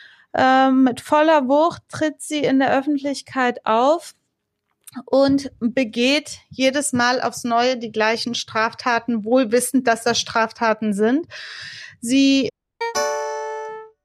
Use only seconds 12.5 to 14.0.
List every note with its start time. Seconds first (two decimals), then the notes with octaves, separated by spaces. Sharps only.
12.81 A#4
12.95 F#4 A4 D5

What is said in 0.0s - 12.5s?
Ähm, mit voller Wucht tritt sie in der Öffentlichkeit auf und begeht jedes Mal aufs Neue die gleichen Straftaten, wohl wissend, dass das Straftaten sind. Sie